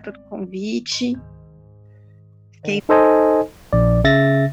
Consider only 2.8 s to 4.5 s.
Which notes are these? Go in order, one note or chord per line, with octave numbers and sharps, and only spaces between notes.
D#4 A4 C5 D#5 G#5
A#1 D5
C#3 E5 A6 A#6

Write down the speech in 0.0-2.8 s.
pelo convite. Fiquei